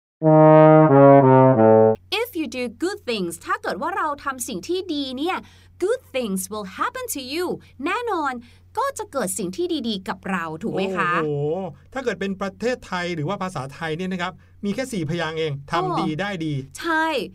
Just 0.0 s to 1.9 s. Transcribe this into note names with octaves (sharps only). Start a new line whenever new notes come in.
D#3
C#3
C3
A2